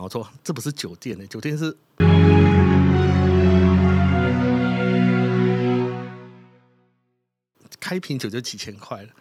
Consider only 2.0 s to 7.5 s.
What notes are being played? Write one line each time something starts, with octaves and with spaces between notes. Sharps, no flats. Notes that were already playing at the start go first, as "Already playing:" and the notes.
Already playing: F#2 C#3 E3 G#3 G#5
F2 C#3 F#3
F#5
E5
F5
B2 F#3 B3
F5